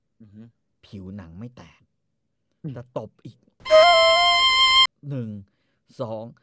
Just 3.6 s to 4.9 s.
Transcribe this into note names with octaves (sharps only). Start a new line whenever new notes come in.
D#5 C6
F5
E5
F5